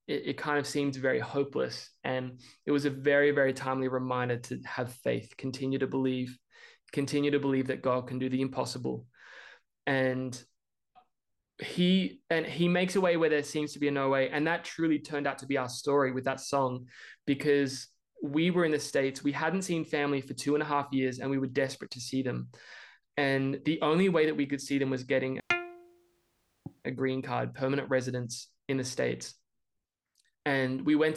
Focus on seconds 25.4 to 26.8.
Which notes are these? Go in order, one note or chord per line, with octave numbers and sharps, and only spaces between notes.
F4